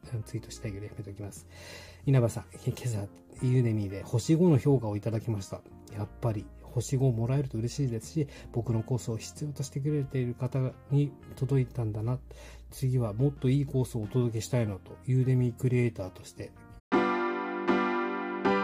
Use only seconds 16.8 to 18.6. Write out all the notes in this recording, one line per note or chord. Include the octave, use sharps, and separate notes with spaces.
G3 B3 D4 F4
G3 B3 D4 F4
G3 D4 G4 B4